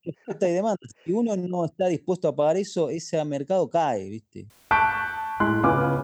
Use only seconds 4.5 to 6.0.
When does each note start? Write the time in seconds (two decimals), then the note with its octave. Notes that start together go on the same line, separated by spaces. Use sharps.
4.71 A5 C#6 F#6 G6 B6 D7
5.40 A2 G#3 C6 F#6
5.63 C#2 C#3 B3 G#5 D6 F6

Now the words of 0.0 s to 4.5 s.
y demanda. Si uno no está dispuesto a pagar eso, ese mercado cae, ¿viste?